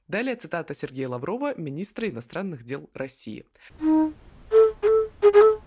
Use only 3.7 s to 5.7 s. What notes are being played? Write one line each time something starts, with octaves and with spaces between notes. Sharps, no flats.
D#4
A4
G#4
A4
G#4
G#4
A4